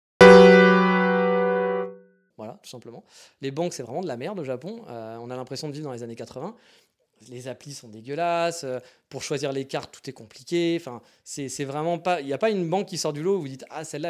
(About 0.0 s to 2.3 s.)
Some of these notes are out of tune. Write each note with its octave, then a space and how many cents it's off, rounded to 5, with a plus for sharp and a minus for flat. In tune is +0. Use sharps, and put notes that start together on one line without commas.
F#3 +0 G4 +0 B4 +0